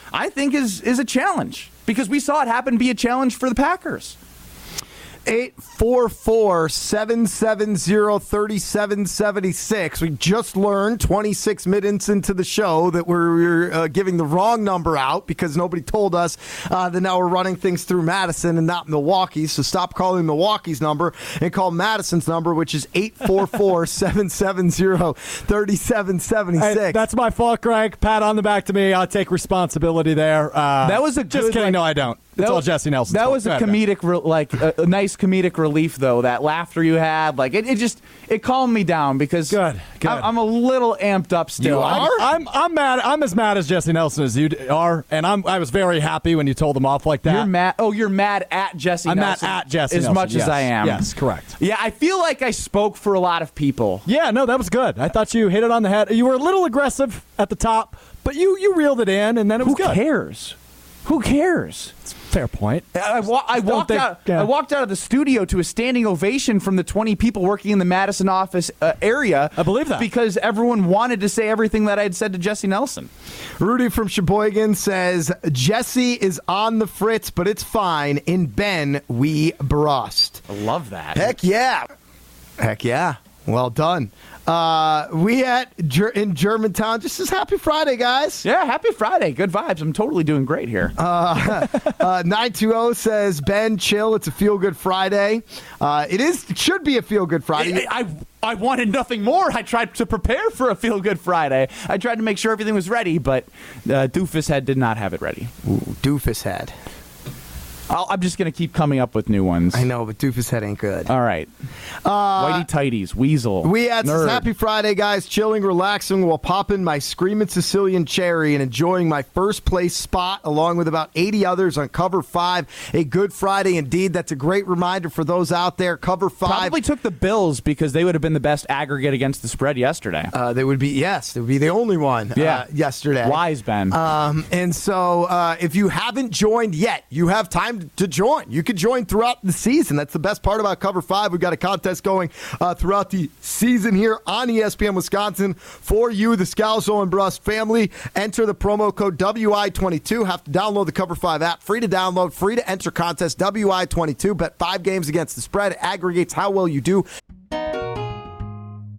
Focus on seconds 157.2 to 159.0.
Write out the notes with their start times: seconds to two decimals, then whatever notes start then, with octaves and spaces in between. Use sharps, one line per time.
157.29 F#3
157.51 F3 B3 D#4
157.66 D#3
157.73 F#4 A#4
157.81 B2
157.95 A#2 F4 G#4
158.10 G#2
158.25 F#2
158.40 G#2